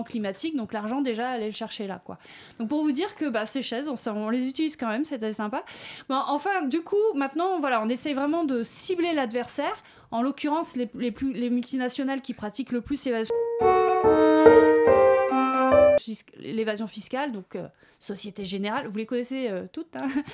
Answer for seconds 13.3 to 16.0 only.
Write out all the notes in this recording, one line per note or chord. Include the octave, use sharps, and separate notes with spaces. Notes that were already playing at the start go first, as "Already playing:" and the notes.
Already playing: A#4
F#4 A4
D#4 A4
A#4
G4 C5
C4
D5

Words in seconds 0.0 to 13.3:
climatique. Donc l'argent déjà allez le chercher là quoi. Donc pour vous dire que bah, ces chaises on, les utilise quand même c'était sympa. Bon, enfin du coup maintenant voilà on essaye vraiment de cibler l'adversaire. En l'occurrence, les, les plus, les multinationales qui pratiquent le plus l'évasion